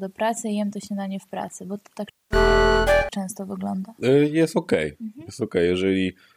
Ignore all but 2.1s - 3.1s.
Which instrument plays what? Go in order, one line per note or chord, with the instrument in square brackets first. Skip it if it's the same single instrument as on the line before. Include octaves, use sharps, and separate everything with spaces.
[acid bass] E1 [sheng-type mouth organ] A3 F#6 [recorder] G4
[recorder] D5 [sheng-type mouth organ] G5 G#5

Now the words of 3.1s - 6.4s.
często wygląda. E, Jest ok. Jest ok. Jeżeli